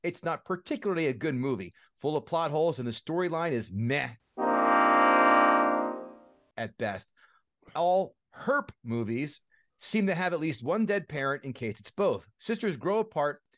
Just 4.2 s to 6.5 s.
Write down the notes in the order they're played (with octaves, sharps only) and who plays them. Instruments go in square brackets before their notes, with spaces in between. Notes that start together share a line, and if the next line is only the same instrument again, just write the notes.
[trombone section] F3 A#3 C4 D4 D#4 G4